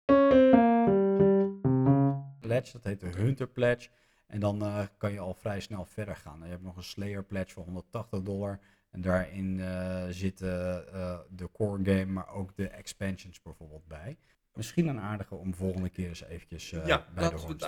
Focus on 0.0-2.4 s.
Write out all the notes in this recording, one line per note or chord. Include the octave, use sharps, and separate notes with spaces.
C#4
C4
A#3
G3
G3
C3
C#3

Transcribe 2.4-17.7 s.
pledge, dat heet de Hunter Pledge. En dan eh, kan je al vrij snel verder gaan. Je hebt nog een Slayer Pledge voor 180 dollar. En daarin eh, zitten eh, de core game, maar ook de expansions bijvoorbeeld bij. Misschien een aardige om volgende keer eens eventjes ja, bij de laten we horens te